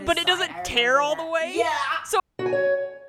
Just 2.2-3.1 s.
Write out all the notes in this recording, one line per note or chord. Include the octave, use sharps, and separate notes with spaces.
F#4
G#5
C#5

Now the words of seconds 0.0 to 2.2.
his. but it doesn't tear all that. the way. Yeah. So